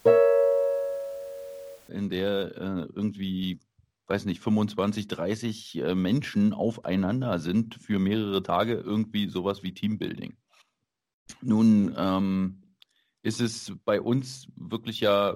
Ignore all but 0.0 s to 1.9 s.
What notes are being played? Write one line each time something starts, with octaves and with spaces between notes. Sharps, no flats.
A#4 C#5 E5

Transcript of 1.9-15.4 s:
in der äh, irgendwie, weiß nicht, 25, 30 äh, Menschen aufeinander sind für mehrere Tage irgendwie sowas wie Teambuilding. Nun ähm, ist es bei uns wirklich ja